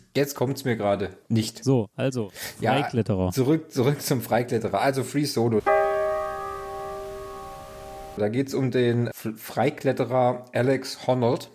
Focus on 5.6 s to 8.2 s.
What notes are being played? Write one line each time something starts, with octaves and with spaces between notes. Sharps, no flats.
G4 C#5 D#5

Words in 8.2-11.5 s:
Da geht's um den F Freikletterer Alex Honnold.